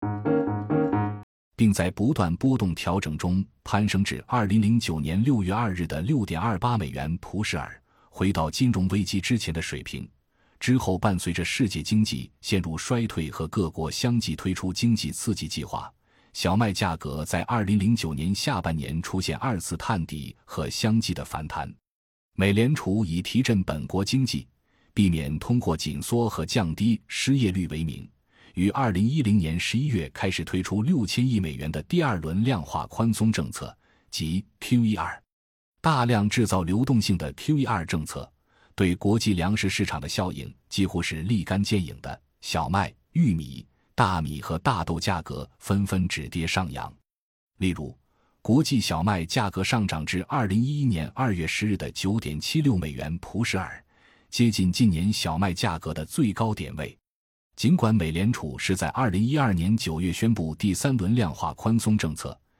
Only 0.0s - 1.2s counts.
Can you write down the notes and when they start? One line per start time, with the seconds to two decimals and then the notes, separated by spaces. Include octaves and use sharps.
0.02 G#2
0.25 D#3 A#3 C#4
0.47 G#2
0.70 D#3 A#3 C#4
0.93 G#2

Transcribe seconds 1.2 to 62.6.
并在不断波动调整中攀升至2009年6月2日的6.28美元普什尔，回到金融危机之前的水平。之后，伴随着世界经济陷入衰退和各国相继推出经济刺激计划。小麦价格在二零零九年下半年出现二次探底和相继的反弹。美联储以提振本国经济、避免通过紧缩和降低失业率为名，于二零一零年十一月开始推出六千亿美元的第二轮量化宽松政策，即 QE 二。大量制造流动性的 QE 二政策 对国际粮食市场的效应几乎是立竿见影的。小麦、玉米。大米和大豆价格纷纷止跌上扬，例如，国际小麦价格上涨至二零一一年二月十日的九点七六美元普什尔，接近近年小麦价格的最高点位。尽管美联储是在二零一二年九月宣布第三轮量化宽松政策，